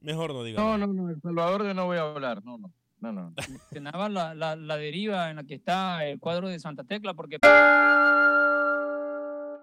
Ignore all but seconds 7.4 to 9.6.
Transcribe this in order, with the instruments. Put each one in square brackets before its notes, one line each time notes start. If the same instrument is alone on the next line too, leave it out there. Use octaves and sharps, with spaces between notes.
[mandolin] D4 G#4 [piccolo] F6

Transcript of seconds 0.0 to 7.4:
Mejor no diga No, nada. no, no, El Salvador de no voy a hablar. No, no. No, no. Mencionaba la, la, la deriva en la que está el cuadro de Santa Tecla porque